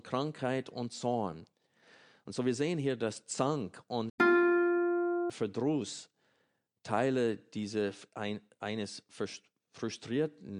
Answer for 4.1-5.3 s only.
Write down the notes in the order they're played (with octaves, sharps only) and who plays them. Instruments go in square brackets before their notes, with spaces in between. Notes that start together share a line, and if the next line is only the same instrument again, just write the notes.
[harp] F4